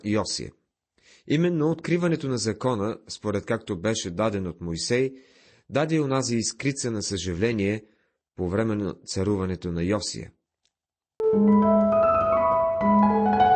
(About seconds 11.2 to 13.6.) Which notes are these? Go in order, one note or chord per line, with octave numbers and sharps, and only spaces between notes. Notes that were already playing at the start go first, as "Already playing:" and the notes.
Already playing: A4
G#3
B5
E5
E5 D#6
E6
D#6
E5
C#6
B5
E5
G#3 B5
G#5
A4
F#5
G#5
F#5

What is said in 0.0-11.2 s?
Йосия. Именно откриването на закона, според както беше даден от Моисей, даде унази изкрица на съживление по време на царуването на Йосия.